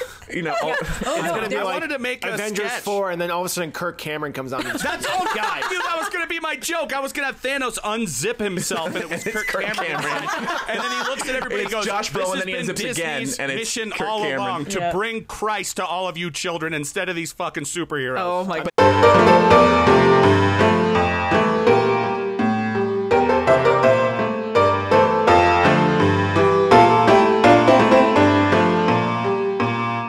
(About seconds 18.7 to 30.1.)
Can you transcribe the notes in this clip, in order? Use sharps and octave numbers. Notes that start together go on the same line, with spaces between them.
G2 A4 C5
A#4 D5
F3 A3
A4 C5
E2 A#4 D5
C3 F3 A3
G2
F3 A3
F2
E3 A3
A#2 G4 A#4
G3
A2
G3
E2 G4 A#4
A4 C5
C3 E3 C5 E5
A#4 D5
A#2 C5 E5
A3
G2 A#4 D5
E3 A3 A4 C5
F2 F4 A4
D3 F3 A3
G2
E3 G3
A#2 F4 A4
A3 E4 G4
A#2 D4 F4
C4 E4
A3
C4 E4
G2 D4
F3 A3
A#2
G3
A#2